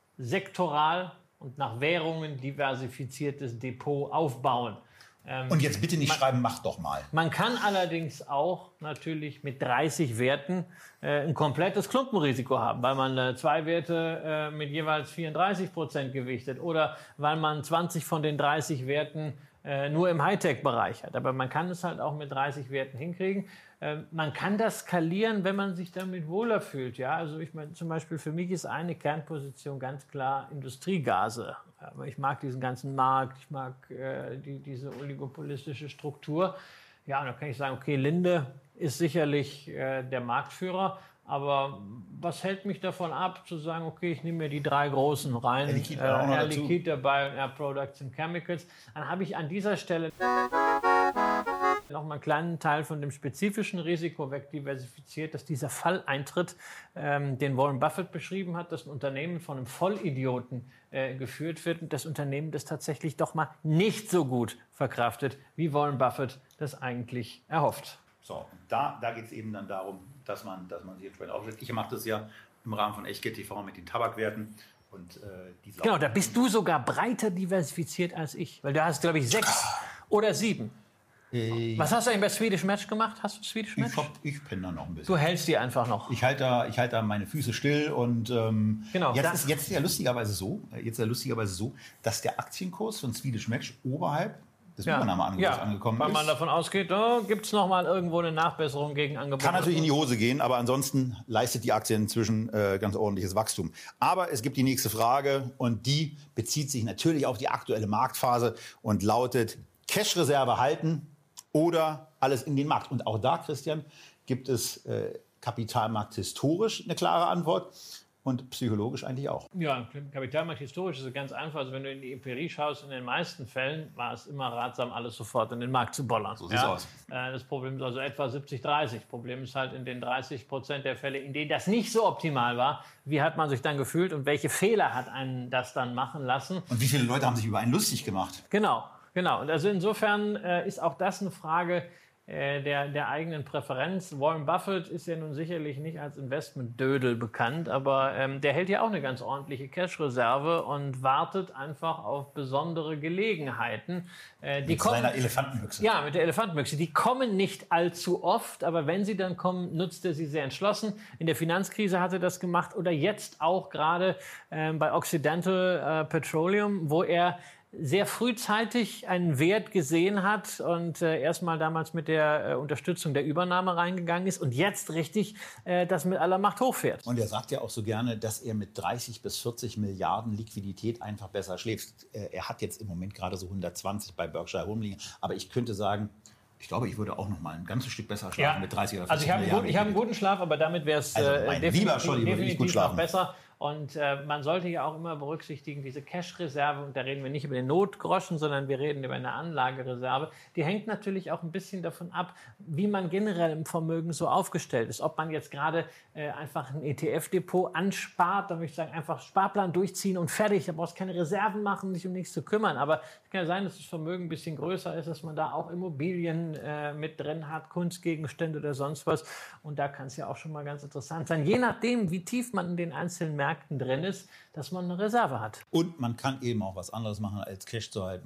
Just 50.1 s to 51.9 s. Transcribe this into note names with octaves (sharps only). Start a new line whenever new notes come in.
B3 F#4 C#5
C#5
C#4 E4 G#4 B4
A#4
C#4 F#4 A#4
G#3 B3 E4 G#4
C#4 F#4 A#4
G#4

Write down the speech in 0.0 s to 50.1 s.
sektoral und nach Währungen diversifiziertes Depot aufbauen. Ähm, und jetzt bitte nicht man, schreiben, mach doch mal. Man kann allerdings auch natürlich mit 30 Werten äh, ein komplettes Klumpenrisiko haben, weil man äh, zwei Werte äh, mit jeweils 34 Prozent gewichtet oder weil man 20 von den 30 Werten äh, nur im Hightech-Bereich hat. Aber man kann es halt auch mit 30 Werten hinkriegen. Äh, man kann das skalieren, wenn man sich damit wohler fühlt. Ja, also ich meine, zum Beispiel für mich ist eine Kernposition ganz klar Industriegase. Aber ich mag diesen ganzen Markt, ich mag äh, die, diese oligopolistische Struktur. Ja, und da kann ich sagen, okay, Linde ist sicherlich äh, der Marktführer, aber was hält mich davon ab, zu sagen, okay, ich nehme mir die drei großen rein, Air Liquid, äh, dabei und Air Products and Chemicals, dann habe ich an dieser Stelle